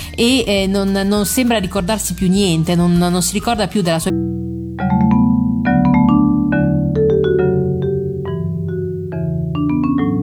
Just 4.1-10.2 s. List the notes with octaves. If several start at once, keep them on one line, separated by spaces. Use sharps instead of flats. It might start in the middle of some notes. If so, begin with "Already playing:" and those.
Already playing: E2 B2 F#3 E4
E2 C#3 F#3 G3
A3
A3
B3
D2 D3 F#3 B3
B3
A3
D4
E2 D3 F#3
A4
G4
F#4
F#2 C#3 F#3
G4
G2 E3
F#4
E2 C#3 E3
D4
B3
C#4
A2 F#3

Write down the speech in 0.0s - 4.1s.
e eh, non, non, sembra ricordarsi più niente, non, non, si ricorda più della sua